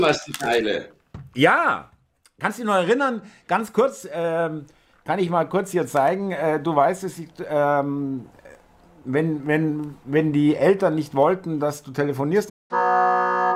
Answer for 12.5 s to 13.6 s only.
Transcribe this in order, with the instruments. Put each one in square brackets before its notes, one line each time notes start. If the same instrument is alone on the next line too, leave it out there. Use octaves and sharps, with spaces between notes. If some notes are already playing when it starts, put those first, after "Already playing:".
[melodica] F#3 B3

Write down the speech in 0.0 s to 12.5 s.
was, die Teile. Ja, kannst du dich noch erinnern, ganz kurz, ähm, kann ich mal kurz hier zeigen, äh, du weißt es, ähm, wenn, wenn, wenn die Eltern nicht wollten, dass du telefonierst,